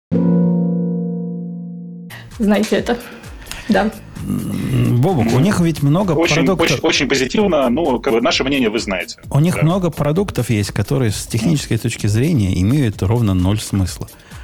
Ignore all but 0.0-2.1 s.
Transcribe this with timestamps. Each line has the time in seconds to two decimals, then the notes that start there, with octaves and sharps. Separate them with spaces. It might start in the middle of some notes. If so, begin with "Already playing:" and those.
0.12 F3 A#3 C#4 A#4 B4